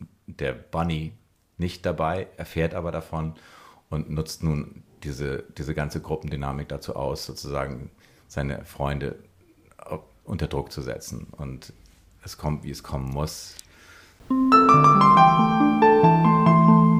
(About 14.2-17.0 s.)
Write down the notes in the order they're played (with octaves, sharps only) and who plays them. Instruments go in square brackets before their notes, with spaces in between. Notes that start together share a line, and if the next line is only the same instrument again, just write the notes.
[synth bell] C4
[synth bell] A4 [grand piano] E6
[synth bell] D3 [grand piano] D6
[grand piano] D6
[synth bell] G3
[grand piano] C6
[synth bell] E3 [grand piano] G5
[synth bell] A3
D4
[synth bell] A4 [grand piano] A5
[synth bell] E3 [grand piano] A5
[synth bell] A3 [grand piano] C6
[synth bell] E3 [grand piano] C6
[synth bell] A3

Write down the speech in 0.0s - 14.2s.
der Bunny nicht dabei, erfährt aber davon und nutzt nun diese, diese ganze Gruppendynamik dazu aus, sozusagen seine Freunde unter Druck zu setzen. Und es kommt, wie es kommen muss.